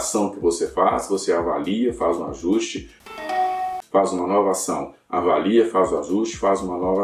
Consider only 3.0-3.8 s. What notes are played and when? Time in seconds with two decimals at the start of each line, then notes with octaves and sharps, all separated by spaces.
3.06 A4
3.18 D#4
3.29 F#4